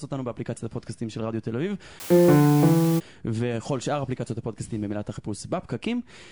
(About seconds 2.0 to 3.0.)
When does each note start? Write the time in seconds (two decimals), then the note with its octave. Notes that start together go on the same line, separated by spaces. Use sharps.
2.10 F3
2.28 D3
2.63 E3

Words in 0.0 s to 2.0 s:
אותנו באפליקציית הפודקאסטים של רדיו תל אביב,